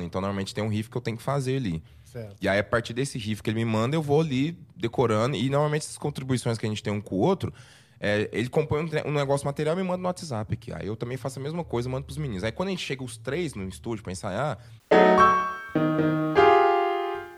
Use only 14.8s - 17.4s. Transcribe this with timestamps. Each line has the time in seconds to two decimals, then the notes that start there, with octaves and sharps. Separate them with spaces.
14.91 F#3 A3 D#4
15.18 C#6 E6 G6
15.75 D#3
15.98 D#3
16.35 F4 G4 G#4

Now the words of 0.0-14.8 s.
Então normalmente tem um riff que eu tenho que fazer ali. Certo. E aí, a partir desse riff que ele me manda, eu vou ali decorando. E normalmente essas contribuições que a gente tem um com o outro, é, ele compõe um, um negócio material e me manda no WhatsApp aqui. Aí eu também faço a mesma coisa, mando pros meninos. Aí quando a gente chega os três no estúdio pra ensaiar.